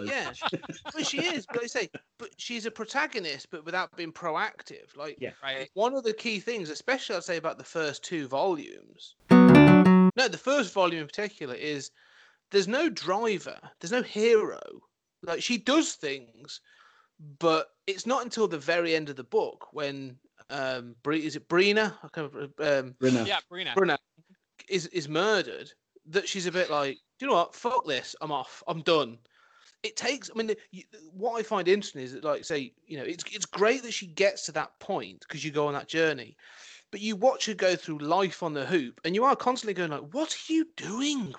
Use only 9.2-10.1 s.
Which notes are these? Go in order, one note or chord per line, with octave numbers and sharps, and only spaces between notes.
F#3 B3
D2
D4
F#3
F#3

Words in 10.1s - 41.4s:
No, the first volume in particular is there's no driver, there's no hero. Like she does things, but it's not until the very end of the book when um, Bre- is it Brinna? I can't um, Brenna. Yeah, Brinna. Bruna is is murdered, that she's a bit like, do you know what? Fuck this. I'm off. I'm done. It takes. I mean, you, what I find interesting is that, like, say, you know, it's it's great that she gets to that point because you go on that journey, but you watch her go through life on the hoop, and you are constantly going like, what are you doing?